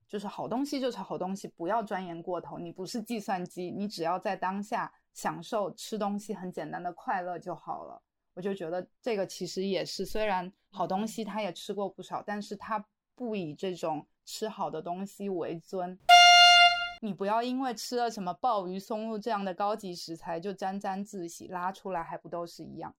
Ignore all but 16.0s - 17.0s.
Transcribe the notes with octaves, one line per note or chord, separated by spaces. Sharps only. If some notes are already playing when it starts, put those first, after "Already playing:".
F5